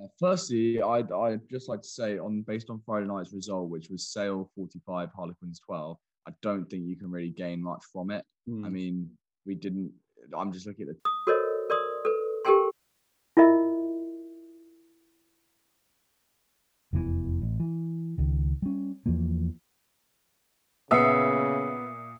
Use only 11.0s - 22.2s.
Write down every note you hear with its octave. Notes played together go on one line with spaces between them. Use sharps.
D#6
F#4 A4 A#4 C5 C#5 D#5
A#4 D5 C6 D#6
A4 B4
G4 A4 A#4 G5 G#5 C6
E4 F4 A#4 D#5 E5
F1 E2 A2 E3
A1
E3
C#2 D#3
G3 C#4
E2 E3 F3 A#3
A#2 C#3 B3 E5 D#6 E6 C7 C#7